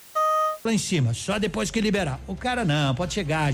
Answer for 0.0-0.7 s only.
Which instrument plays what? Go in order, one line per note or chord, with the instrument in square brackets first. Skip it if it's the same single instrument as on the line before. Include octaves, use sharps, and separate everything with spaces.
[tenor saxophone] D#5